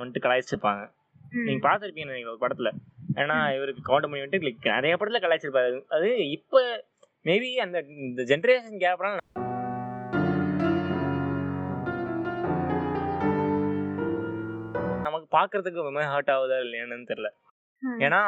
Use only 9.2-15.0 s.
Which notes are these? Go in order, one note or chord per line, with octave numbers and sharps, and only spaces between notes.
B2 G3 F#4
F#2 D3 F#3 F4
E4
F4
F#2 C#3 F#3
B2 G3
F4
E4
F4
F2 D3 F3 F#4
G#4
G4
G2 D3 G3 A4
A2 F3 A#4
E2 B2 F#3 B4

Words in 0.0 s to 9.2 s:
வந்துட்டு கலாய்ச்சிருப்பாங்க. நீங்க பாத்திருப்பீங்க ஒரு படத்துல. ஏன்னா இவருக்கு கவுண்டமணி வந்துட்டு like நிறைய படத்துல கலாய்ச்சிருப்பாரு. அது இப்ப மேபி அந்த இந்த ஜென்ரேஷன் கேப்னால